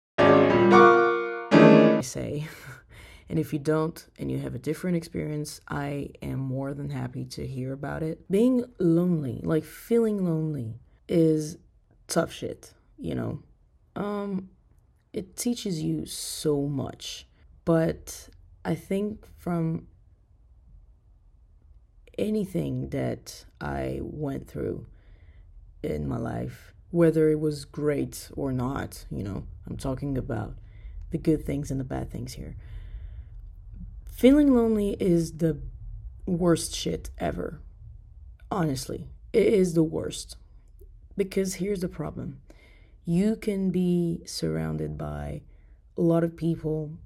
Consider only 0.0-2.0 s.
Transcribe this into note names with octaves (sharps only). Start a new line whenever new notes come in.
G#1 G#3 C#4 D5
A#2 G3
F4 A#4 F#5 C#6 D6
D#3 E3 G#3 A3 C#4 D4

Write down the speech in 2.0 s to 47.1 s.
say. and if you don't and you have a different experience, I am more than happy to hear about it. Being lonely, like feeling lonely, is tough shit, you know? Um, it teaches you so much, but I think from anything that I went through in my life, whether it was great or not, you know, I'm talking about the good things and the bad things here. Feeling lonely is the worst shit ever. Honestly, it is the worst. Because here's the problem you can be surrounded by a lot of people,